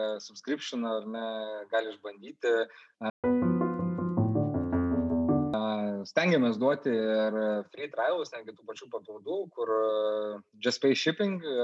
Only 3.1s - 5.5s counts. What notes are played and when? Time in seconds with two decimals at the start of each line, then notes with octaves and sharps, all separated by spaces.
3.24 B3 B4
3.42 F3
3.61 F4
3.79 F3
3.98 F3
4.17 A2
4.35 D3
4.54 F2
4.73 F2
4.91 E2
5.10 E2
5.29 D3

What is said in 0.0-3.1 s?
subscription ar ne, gali išbandyti.